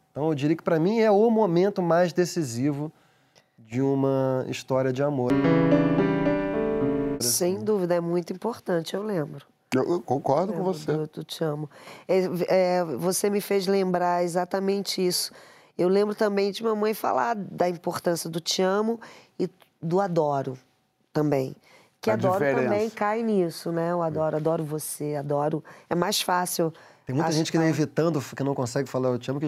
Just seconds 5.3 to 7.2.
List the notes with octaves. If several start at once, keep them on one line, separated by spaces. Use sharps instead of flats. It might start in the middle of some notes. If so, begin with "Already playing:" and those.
Already playing: C#3 G3 D4
E3
D4
G3
D4
A3
C#3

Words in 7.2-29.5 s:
assim. Sem dúvida, é muito importante, eu lembro. Eu, eu concordo com Lembro você. do Te Amo. É, é, você me fez lembrar exatamente isso. Eu lembro também de mamãe falar da importância do Te Amo e do Adoro também. Que A adoro diferença. também cai nisso, né? Eu adoro, adoro você, adoro. É mais fácil. Tem muita acho gente que está evitando, que não consegue falar eu te amo, que